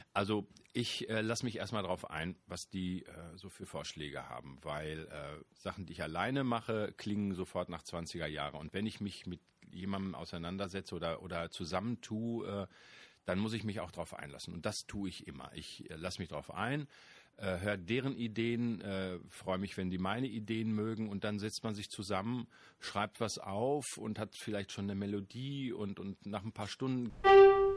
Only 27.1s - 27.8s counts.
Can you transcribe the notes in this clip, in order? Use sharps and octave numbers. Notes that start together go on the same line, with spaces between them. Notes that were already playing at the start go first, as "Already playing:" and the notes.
G4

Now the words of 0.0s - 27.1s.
Also ich äh, lasse mich erstmal darauf ein, was die äh, so für Vorschläge haben, weil äh, Sachen, die ich alleine mache, klingen sofort nach 20er Jahre. Und wenn ich mich mit jemandem auseinandersetze oder, oder zusammentue, äh, dann muss ich mich auch darauf einlassen. Und das tue ich immer. Ich äh, lasse mich darauf ein, äh, höre deren Ideen, äh, freue mich, wenn die meine Ideen mögen und dann setzt man sich zusammen, schreibt was auf und hat vielleicht schon eine Melodie und, und nach ein paar Stunden